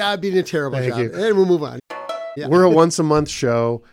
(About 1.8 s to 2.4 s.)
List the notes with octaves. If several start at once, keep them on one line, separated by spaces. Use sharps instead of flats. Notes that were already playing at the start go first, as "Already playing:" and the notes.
B2 F#3
E5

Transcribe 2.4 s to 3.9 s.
Yeah. We're a once a month show.